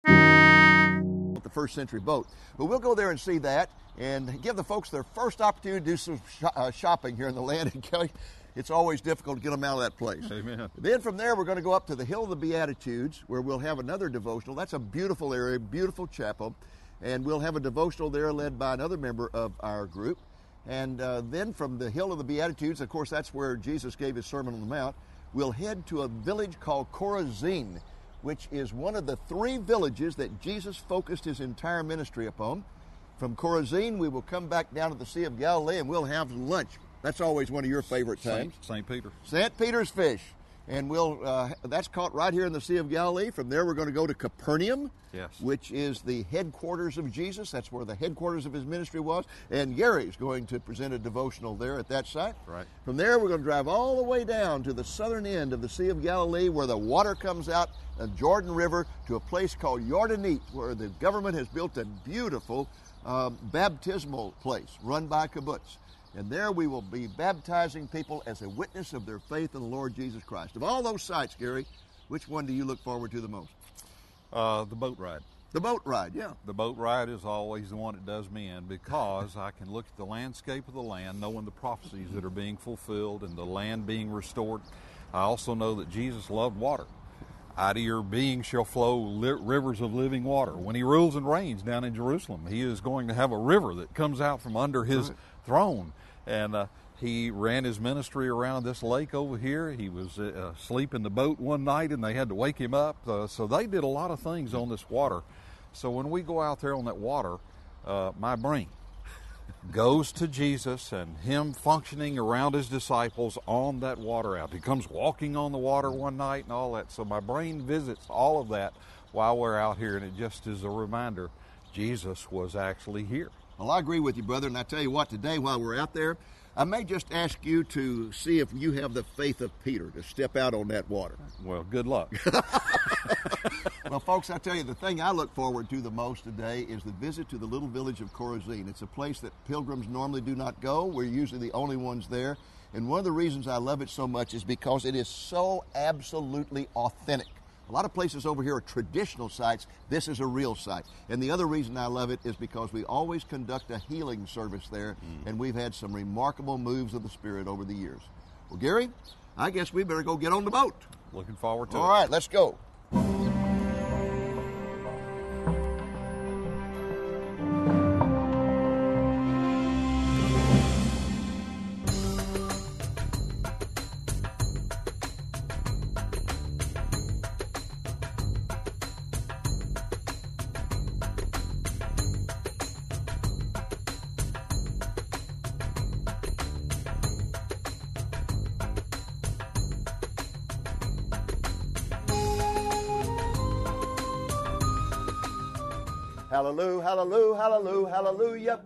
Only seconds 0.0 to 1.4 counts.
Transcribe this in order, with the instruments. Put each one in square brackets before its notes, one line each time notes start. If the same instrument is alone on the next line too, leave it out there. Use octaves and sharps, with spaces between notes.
[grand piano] F#2 D#3 F#3 [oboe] D#4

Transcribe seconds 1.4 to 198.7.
it the first century boat. But we'll go there and see that and give the folks their first opportunity to do some sh- uh, shopping here in the land. And Kelly, it's always difficult to get them out of that place. Amen. Then from there, we're going to go up to the Hill of the Beatitudes, where we'll have another devotional. That's a beautiful area, beautiful chapel, and we'll have a devotional there led by another member of our group. And uh, then from the Hill of the Beatitudes, of course, that's where Jesus gave his Sermon on the Mount. We'll head to a village called Chorazin, which is one of the three villages that Jesus focused his entire ministry upon. From Chorazin, we will come back down to the Sea of Galilee and we'll have lunch. That's always one of your favorite times. St. Peter. St. Peter's fish. And we'll uh, that's caught right here in the Sea of Galilee. From there, we're going to go to Capernaum, yes. which is the headquarters of Jesus. That's where the headquarters of his ministry was. And Gary's going to present a devotional there at that site. Right. From there, we're going to drive all the way down to the southern end of the Sea of Galilee, where the water comes out the Jordan River to a place called Yardenit, where the government has built a beautiful um, baptismal place run by kibbutz. And there we will be baptizing people as a witness of their faith in the Lord Jesus Christ. Of all those sites, Gary, which one do you look forward to the most? Uh, the boat ride. The boat ride, yeah. The boat ride is always the one that does me in because I can look at the landscape of the land, knowing the prophecies that are being fulfilled and the land being restored. I also know that Jesus loved water. Out of your being shall flow li- rivers of living water. When he rules and reigns down in Jerusalem, he is going to have a river that comes out from under his right. throne. And uh, he ran his ministry around this lake over here. He was uh, asleep in the boat one night and they had to wake him up. Uh, so they did a lot of things on this water. So when we go out there on that water, uh, my brain goes to Jesus and him functioning around his disciples on that water out. He comes walking on the water one night and all that. So my brain visits all of that while we're out here, and it just is a reminder Jesus was actually here. Well, I agree with you, brother. And I tell you what, today while we're out there, I may just ask you to see if you have the faith of Peter to step out on that water. Well, good luck. well, folks, I tell you, the thing I look forward to the most today is the visit to the little village of Chorazin. It's a place that pilgrims normally do not go. We're usually the only ones there. And one of the reasons I love it so much is because it is so absolutely authentic. A lot of places over here are traditional sites. This is a real site. And the other reason I love it is because we always conduct a healing service there, mm. and we've had some remarkable moves of the Spirit over the years. Well, Gary, I guess we better go get on the boat. Looking forward to All it. All right, let's go. Hallelujah,